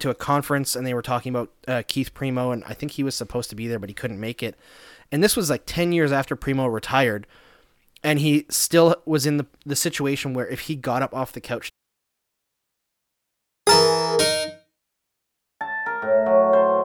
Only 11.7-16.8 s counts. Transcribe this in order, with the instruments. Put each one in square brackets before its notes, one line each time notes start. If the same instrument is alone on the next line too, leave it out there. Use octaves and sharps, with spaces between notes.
[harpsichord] E3 A5 D#6 [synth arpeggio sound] G#4 A#4
[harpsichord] D#4 A#4
[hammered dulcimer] A5
A#4
A2
F#3
C5